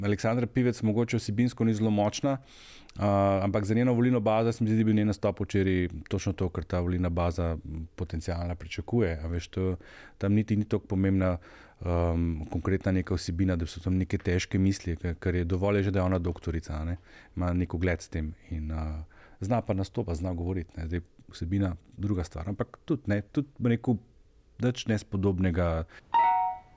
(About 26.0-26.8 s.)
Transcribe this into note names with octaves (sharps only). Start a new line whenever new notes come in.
E5 F#5 A#5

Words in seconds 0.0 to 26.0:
Aleksandra Pivec, mogoče osebinsko ni zelo močna, uh, ampak za njeno volilno bazo se mi zdi, da bi njen nastop včeraj točno to, kar ta volilna baza potencialno pričakuje. Veš, to, tam niti ni tako pomembna. Um, konkretna neka osebina, da so tam neke težke misli, ker je dovolj, že, da je ona doktorica, ne? ima neko gled s tem. In, uh, zna pa nastopa, zna govoriti. Ne. Zdaj, vsebina, druga stvar. Ampak tudi, ne, tudi rekel, več nespodobnega,